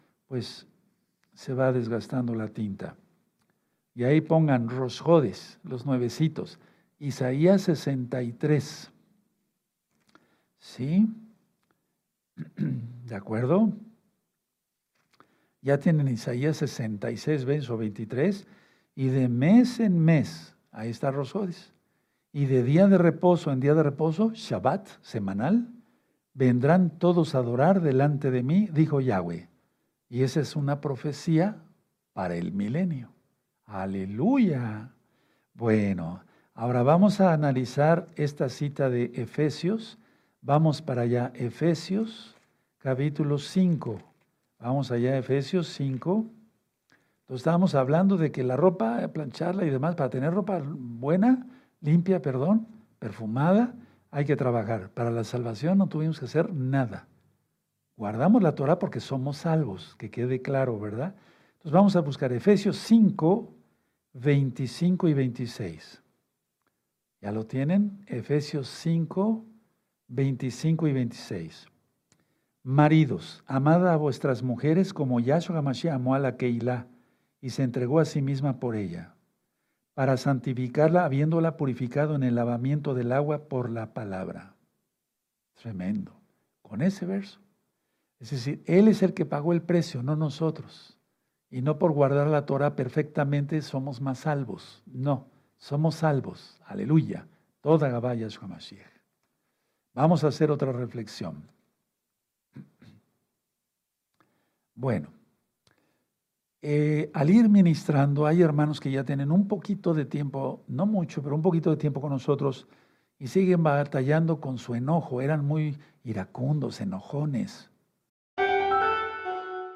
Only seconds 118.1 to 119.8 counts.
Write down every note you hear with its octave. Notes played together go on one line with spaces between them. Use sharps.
G4 F#5
F#5
G5
E6
A4 F#6
F#4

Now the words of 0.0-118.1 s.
pues se va desgastando la tinta. Y ahí pongan Rosjodes, los nuevecitos. Isaías 63. ¿Sí? ¿De acuerdo? Ya tienen Isaías 66, verso 23. Y de mes en mes, ahí está Rosjodes. Y de día de reposo en día de reposo, Shabbat, semanal, vendrán todos a adorar delante de mí, dijo Yahweh. Y esa es una profecía para el milenio. Aleluya. Bueno, ahora vamos a analizar esta cita de Efesios. Vamos para allá, Efesios capítulo 5. Vamos allá, Efesios 5. Entonces estábamos hablando de que la ropa, plancharla y demás, para tener ropa buena, limpia, perdón, perfumada, hay que trabajar. Para la salvación no tuvimos que hacer nada. Guardamos la Torah porque somos salvos, que quede claro, ¿verdad? Entonces vamos a buscar Efesios 5, 25 y 26. ¿Ya lo tienen? Efesios 5, 25 y 26. Maridos, amad a vuestras mujeres como Yahshua Hamashiach amó a la Keilah y se entregó a sí misma por ella para santificarla habiéndola purificado en el lavamiento del agua por la palabra. Tremendo. Con ese verso. Es decir, Él es el que pagó el precio, no nosotros. Y no por guardar la Torah perfectamente somos más salvos. No, somos salvos. Aleluya. Toda Gabaya Mashiach. Vamos a hacer otra reflexión. Bueno. Eh, al ir ministrando, hay hermanos que ya tienen un poquito de tiempo, no mucho, pero un poquito de tiempo con nosotros y siguen batallando con su enojo. Eran muy iracundos, enojones.